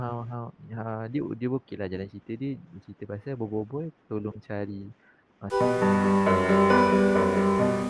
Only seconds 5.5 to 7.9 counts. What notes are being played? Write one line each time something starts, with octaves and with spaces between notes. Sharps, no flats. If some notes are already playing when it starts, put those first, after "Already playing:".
Already playing: G4 B4
B2
G2
G3
F#2
G3
E2 B4 D5
G3
F#2
G3
B2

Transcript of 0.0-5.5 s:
how, how, ha, dia dia okey lah jalan cerita dia, cerita pasal bobo tolong cari uh,